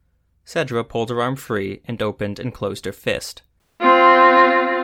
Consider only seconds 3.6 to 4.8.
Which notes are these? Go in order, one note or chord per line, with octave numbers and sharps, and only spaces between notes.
C4 F4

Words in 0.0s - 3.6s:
Cedra pulled her arm free and opened and closed her fist,